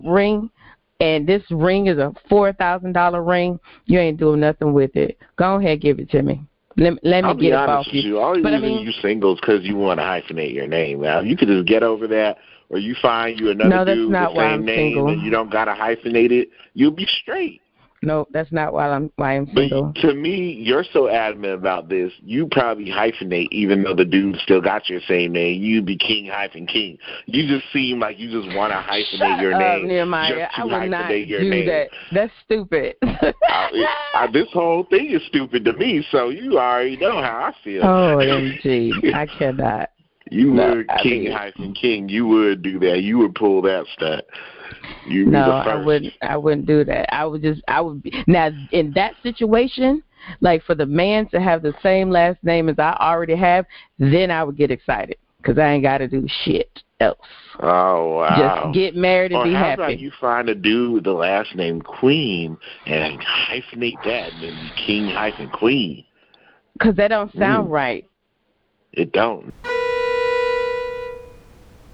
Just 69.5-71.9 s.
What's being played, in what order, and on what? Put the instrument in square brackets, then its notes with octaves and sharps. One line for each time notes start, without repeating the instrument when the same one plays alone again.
[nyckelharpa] A#4 B4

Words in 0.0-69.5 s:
ring, and this ring is a four thousand dollar ring, you ain't doing nothing with it. Go ahead, give it to me. Let, let me I'll get it off you. you. All but I mean, you singles because you want to hyphenate your name. Now you could just get over that, or you find you another no, dude with the same I'm name single. and you don't gotta hyphenate it. You'll be straight. No, that's not why I'm why I'm single. But to me, you're so adamant about this. You probably hyphenate, even though the dude still got your same name. You'd be King hyphen King. You just seem like you just want to hyphenate Shut your up, name. Nehemiah. I would not do name. that. That's stupid. I, I, this whole thing is stupid to me. So you already know how I feel. Oh, MG, I cannot. You No, would I King mean- hyphen King. You would do that. You would pull that stunt. You no. I wouldn't. I wouldn't do that. I would just. I would be now in that situation. Like for the man to have the same last name as I already have, then I would get excited because I ain't got to do shit else. Oh wow! Just get married and or be how happy. about you find a dude with the last name Queen and hyphenate that and then King hyphen Queen? Because that don't sound Mm. right. It don't.